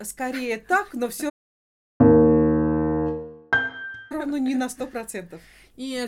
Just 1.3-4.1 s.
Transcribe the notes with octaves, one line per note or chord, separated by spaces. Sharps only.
D#2
G6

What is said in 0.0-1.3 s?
скорее так, но все